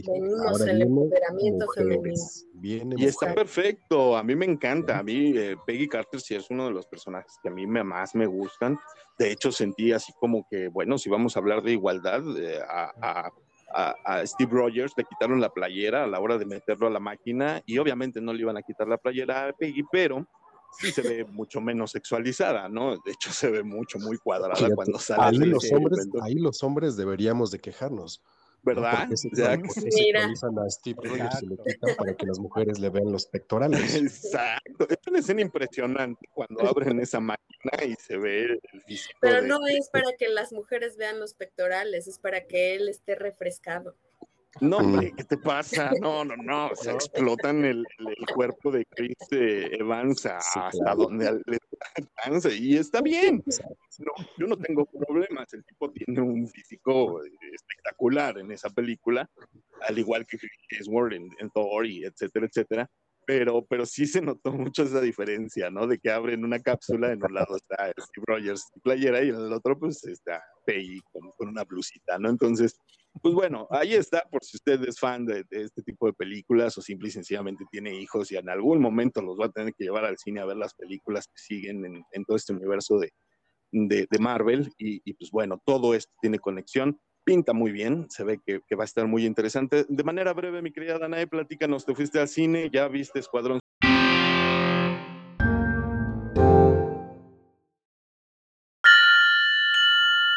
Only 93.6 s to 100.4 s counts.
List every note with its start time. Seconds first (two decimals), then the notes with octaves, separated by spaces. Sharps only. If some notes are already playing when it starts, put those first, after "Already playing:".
93.83 F3 C4 G4
95.40 C#2 F#2 A2 C#3 A#3 G6
95.90 A1
96.36 F2 A2 C3 D#3 F3 A4 G5
98.84 F6 F#6 A6 A#6 F#7
99.74 F#7